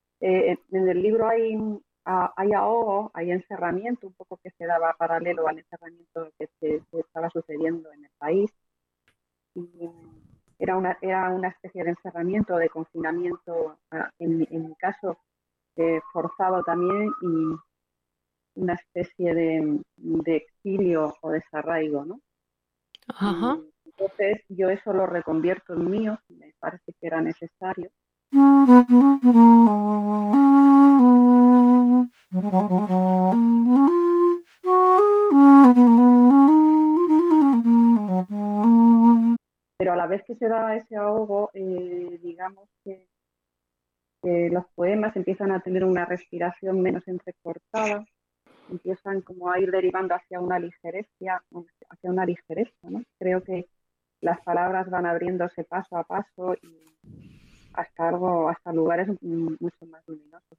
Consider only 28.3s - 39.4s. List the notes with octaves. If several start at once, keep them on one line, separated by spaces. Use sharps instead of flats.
C#4
B3
B3
C#4
B3
A#3
G#3
C#4
B3
F#3
G#3
F#3
G#3
F#3
G#3
F#3
A#3
B3
C#4
F4
F#4
G#4
C#4
B3
B3
A#3
B3
C#4
D#4
F4
D#4
F4
D#4
C#4
A#3
A#3
G#3
F#3
G#3
A#3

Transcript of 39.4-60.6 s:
pero a la vez que se da ese ahogo, eh, digamos que los poemas empiezan a tener una respiración menos entrecortada, empiezan como a ir derivando hacia una ligereza, hacia una ligereza, ¿no? Creo que las palabras van abriéndose paso a paso y hasta algo, hasta lugares mucho más luminosos.